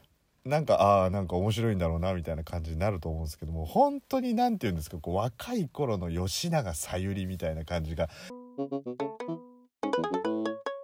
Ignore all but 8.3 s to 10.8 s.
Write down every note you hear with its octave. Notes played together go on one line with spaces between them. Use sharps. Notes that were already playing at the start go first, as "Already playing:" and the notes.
Already playing: B3
C#3
C#3
B2
C#3 A3
B3
E3
G#2 C#4
B4
E2
G#4
F#2
A4
A2 B4
C#5
C#5